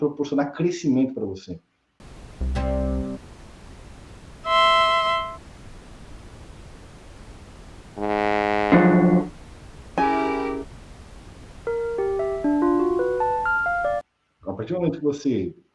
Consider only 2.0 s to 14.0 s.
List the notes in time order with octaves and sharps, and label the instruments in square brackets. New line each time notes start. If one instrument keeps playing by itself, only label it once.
[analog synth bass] C2
[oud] C3 G3 C4
[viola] E5 C6
[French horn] G#2
[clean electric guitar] D3 F3 F#3
[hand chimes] C#4 G#4 [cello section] E4 G4 A#4 [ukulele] G#5
[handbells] A#4
G4
E5
D4
F4
F#4
B4
A5
F6
F5
D5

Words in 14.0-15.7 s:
A partir do momento que você,